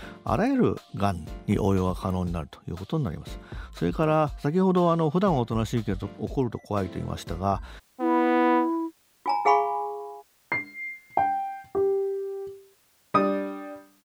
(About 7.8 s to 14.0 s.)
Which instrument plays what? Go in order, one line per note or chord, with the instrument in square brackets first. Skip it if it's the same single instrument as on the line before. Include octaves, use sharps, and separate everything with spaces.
[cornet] B3 [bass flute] E4
[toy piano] F4 G#5 A#5
E4 G#4 F5 G#5 B5 C#6
[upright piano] C7
G5
G4
[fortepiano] G3 D4 D#6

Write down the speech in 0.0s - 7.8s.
あらゆるがんに応用が可能になるということになります。それから先ほどあの普段はおとなしいけど起こると怖いと言いましたしたが、